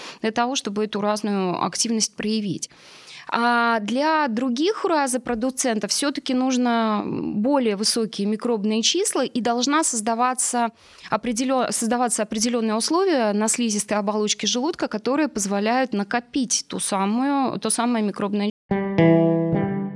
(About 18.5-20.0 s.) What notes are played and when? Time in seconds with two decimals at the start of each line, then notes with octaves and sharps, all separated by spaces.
18.71 G3
18.98 E3
19.52 D3 G3